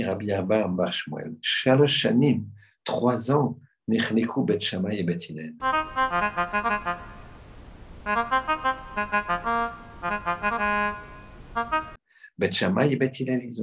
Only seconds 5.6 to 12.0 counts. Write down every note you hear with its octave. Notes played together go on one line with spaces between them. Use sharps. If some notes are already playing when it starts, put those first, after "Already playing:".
C4
D#4
C4
F3
G#3
F3
G#3
A#3
G#3
F3
G#3
A#3
C4
D#4
C4
G#3
G#3
F3
A#3
F3
G#3
F3
G#3
A#3
G#3
A#3
D#4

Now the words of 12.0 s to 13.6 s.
Bet Shammai et Bet ils